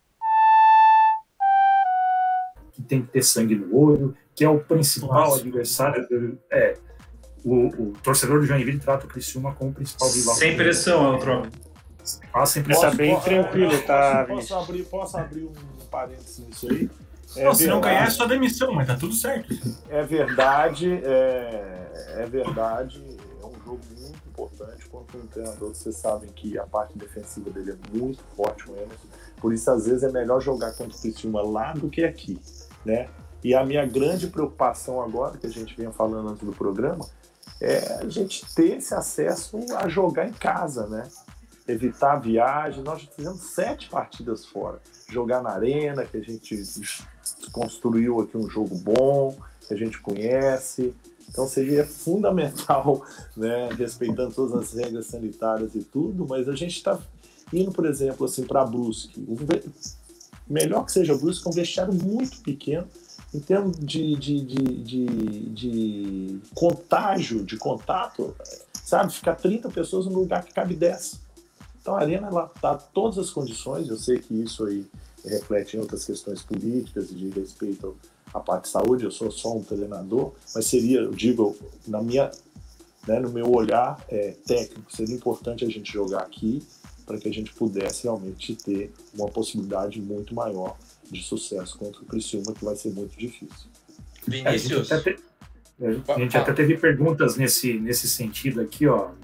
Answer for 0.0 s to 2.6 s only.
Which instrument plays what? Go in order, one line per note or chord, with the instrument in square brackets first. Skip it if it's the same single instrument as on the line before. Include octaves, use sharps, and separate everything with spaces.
[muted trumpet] A5
G5
F#5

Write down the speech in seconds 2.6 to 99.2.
que tem que ter sangue no olho, que é o principal Clássico. adversário. Do, é, o, o torcedor do Joinville trata o Criciúma como o principal rival. Sem pressão, Eutrópio. Passa sem Tá pressão. bem tranquilo, tá, Posso, posso, abrir, posso abrir um parênteses nisso aí? É Não, se não ganhar é só demissão, mas tá tudo certo. É verdade, é, é verdade, é um jogo muito importante contra treinador que vocês sabem que a parte defensiva dele é muito forte, o Emerson. Por isso, às vezes, é melhor jogar contra o Criciúma lá do que aqui, né? E a minha grande preocupação agora, que a gente vinha falando antes do programa, é a gente ter esse acesso a jogar em casa, né? Evitar a viagem. Nós já fizemos sete partidas fora. Jogar na arena, que a gente construiu aqui um jogo bom, que a gente conhece. Então seria fundamental, né, respeitando todas as regras sanitárias e tudo, mas a gente está indo, por exemplo, assim, para Brusque. O melhor que seja Brusque, é um vestiário muito pequeno, em termos de, de, de, de, de contágio, de contato, sabe? Ficar 30 pessoas num lugar que cabe 10. Então a arena ela tá todas as condições, eu sei que isso aí reflete em outras questões políticas e de respeito à parte de saúde, eu sou só um treinador, mas seria, eu digo, na minha, né, no meu olhar é, técnico, seria importante a gente jogar aqui para que a gente pudesse realmente ter uma possibilidade muito maior de sucesso contra o Criciúma, que vai ser muito difícil. É, a gente Vinícius. até, te- a gente até teve perguntas nesse, nesse sentido aqui, ó.